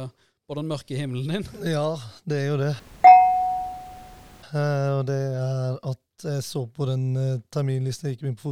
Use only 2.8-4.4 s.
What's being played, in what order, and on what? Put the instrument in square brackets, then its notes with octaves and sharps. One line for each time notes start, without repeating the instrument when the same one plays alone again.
[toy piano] F#5 A#5